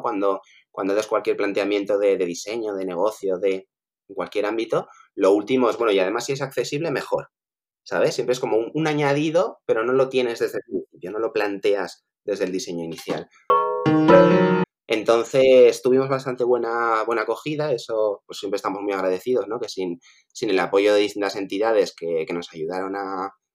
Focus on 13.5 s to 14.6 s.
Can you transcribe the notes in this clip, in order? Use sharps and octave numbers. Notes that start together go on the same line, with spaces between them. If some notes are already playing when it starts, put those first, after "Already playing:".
Already playing: G#4 B4 D#5 A#5 C#6
D#3
F3 F4 A#4 C#5
F#3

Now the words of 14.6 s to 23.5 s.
Entonces tuvimos bastante buena, buena acogida, eso pues siempre estamos muy agradecidos, ¿no? Que sin, sin el apoyo de distintas entidades que, nos ayudaron a,